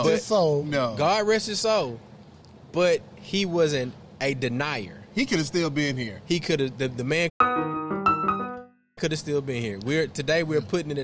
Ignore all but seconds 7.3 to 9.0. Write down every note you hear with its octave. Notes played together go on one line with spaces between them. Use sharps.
B3 D#6
D#3
D#3
G3
D#3 E6
G3
D#6
B3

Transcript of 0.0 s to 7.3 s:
No. his soul. no. God rest his soul, but he wasn't a denier. He could have still been here. He could have the, the man